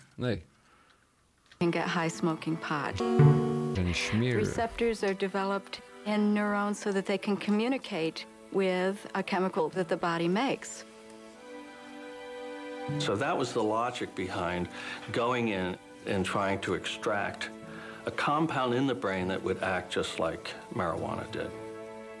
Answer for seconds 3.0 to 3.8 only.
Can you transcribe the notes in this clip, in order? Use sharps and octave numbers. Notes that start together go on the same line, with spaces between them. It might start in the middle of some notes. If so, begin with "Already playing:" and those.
Already playing: F#3 A#3
D3